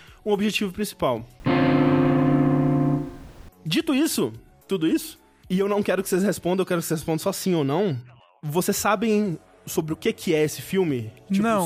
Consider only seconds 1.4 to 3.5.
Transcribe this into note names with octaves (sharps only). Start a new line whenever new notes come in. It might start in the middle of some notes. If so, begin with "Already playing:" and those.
D3 C4 C#4 F4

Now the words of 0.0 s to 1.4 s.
um objetivo principal.